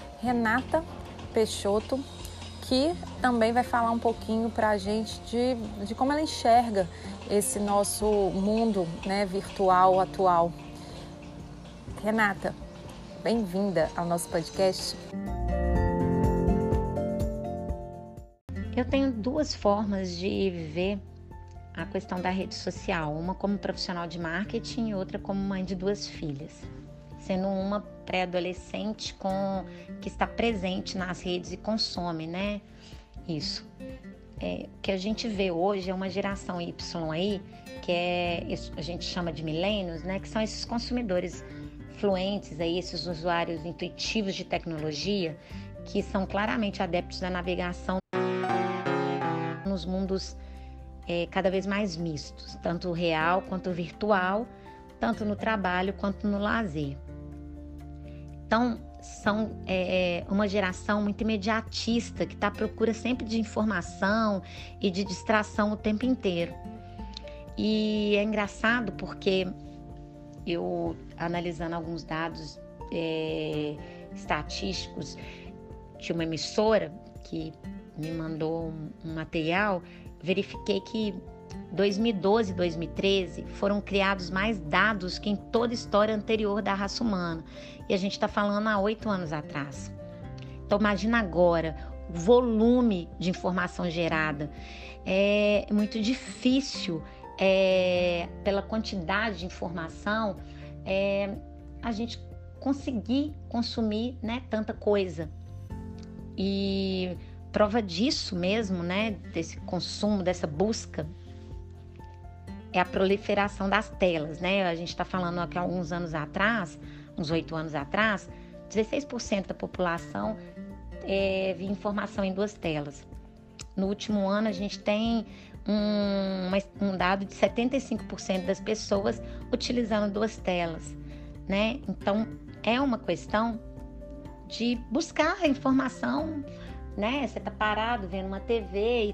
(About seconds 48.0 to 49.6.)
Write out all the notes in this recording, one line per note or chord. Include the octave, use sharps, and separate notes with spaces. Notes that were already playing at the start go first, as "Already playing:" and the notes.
B2 F#3
F#5
A#2 F#3 G5
C#3 F3
C3 E3 G#5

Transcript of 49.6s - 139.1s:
nos mundos é, cada vez mais mistos, tanto real quanto virtual, tanto no trabalho quanto no lazer. Então, são é, é, uma geração muito imediatista, que está à procura sempre de informação e de distração o tempo inteiro. E é engraçado porque eu, analisando alguns dados é, estatísticos de uma emissora que me mandou um, um material, verifiquei que 2012 e 2013 foram criados mais dados que em toda a história anterior da raça humana. E a gente está falando há oito anos atrás. Então, imagina agora o volume de informação gerada. É muito difícil, é, pela quantidade de informação, é, a gente conseguir consumir né, tanta coisa. E prova disso mesmo, né, desse consumo, dessa busca é a proliferação das telas, né? A gente está falando aqui alguns anos atrás, uns oito anos atrás, 16% da população é, via informação em duas telas. No último ano, a gente tem um, um dado de 75% das pessoas utilizando duas telas, né? Então, é uma questão de buscar a informação né? Você tá parado vendo uma TV e